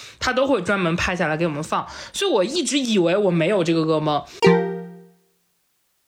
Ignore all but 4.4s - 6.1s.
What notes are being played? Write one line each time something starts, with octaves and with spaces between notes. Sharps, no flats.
F3 G4 A#4